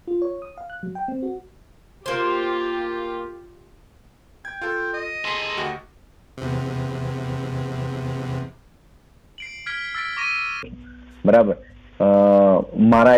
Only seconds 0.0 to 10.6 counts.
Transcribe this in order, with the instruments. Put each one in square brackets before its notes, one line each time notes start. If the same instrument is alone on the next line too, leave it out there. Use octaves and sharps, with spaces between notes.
[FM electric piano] F4
C#5
D#6
F5
F#6
F#3
G5
C4
F#4
[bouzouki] A#3 C5 [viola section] F4 G4
[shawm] G5 [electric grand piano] G#6
[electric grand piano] F4 A4 [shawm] G5
[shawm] D#5
[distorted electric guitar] G#4 A4 [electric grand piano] C6 B6
[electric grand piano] D2 F#4 G4
[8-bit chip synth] E2 C3
[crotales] C7 D7 F#7
F6 G#6 B6 D7 G7
E6 A6 B6 D7
C#6 D6 A#6 D7 D#7